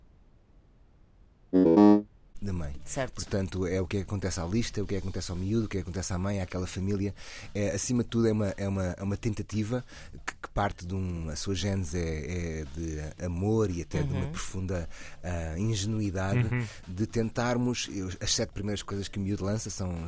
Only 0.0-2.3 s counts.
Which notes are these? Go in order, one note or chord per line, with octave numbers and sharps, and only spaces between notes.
F#2
E2
G#2